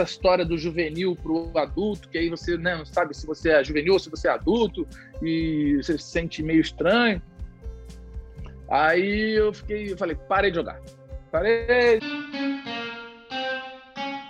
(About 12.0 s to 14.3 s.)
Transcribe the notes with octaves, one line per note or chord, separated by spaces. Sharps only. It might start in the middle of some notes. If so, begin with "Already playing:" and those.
D4
C#4
A#3
C4
C#4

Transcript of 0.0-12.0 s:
história do juvenil pro adulto, que aí você né, não sabe se você é juvenil ou se você é adulto e você se sente meio estranho. Aí eu fiquei, eu falei, parei de jogar. Parei,